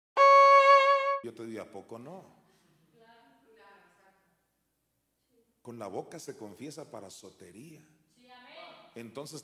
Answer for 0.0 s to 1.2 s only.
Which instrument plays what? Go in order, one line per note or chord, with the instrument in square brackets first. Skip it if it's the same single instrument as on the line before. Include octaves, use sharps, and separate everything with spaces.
[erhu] C#5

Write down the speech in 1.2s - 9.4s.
yo te digo, ¿a poco no? Con la boca se confiesa para sotería. Entonces